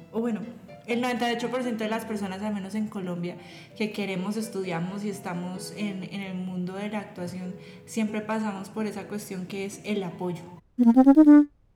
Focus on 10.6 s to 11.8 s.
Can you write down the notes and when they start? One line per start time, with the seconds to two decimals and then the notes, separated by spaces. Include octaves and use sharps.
10.78 B3
10.84 A#3
10.95 C4
11.05 C#4
11.16 D#4
11.26 D4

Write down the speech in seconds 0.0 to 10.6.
o bueno, el 98% de las personas, al menos en Colombia, que queremos, estudiamos y estamos en, en el mundo de la actuación, siempre pasamos por esa cuestión que es el apoyo.